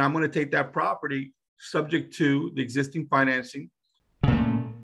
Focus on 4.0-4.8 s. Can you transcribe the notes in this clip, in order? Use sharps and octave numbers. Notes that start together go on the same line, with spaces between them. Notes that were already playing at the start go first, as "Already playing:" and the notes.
A#2 C#3 A3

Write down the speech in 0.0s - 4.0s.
I'm going to take that property subject to the existing financing,